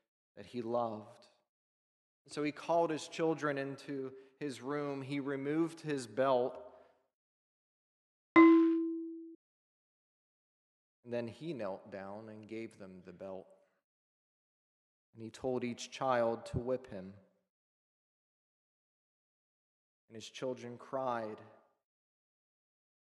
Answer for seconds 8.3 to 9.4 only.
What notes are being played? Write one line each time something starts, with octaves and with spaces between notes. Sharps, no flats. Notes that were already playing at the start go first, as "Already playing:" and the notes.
E4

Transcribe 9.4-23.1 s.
And then he knelt down and gave them the belt. And he told each child to whip him. And his children cried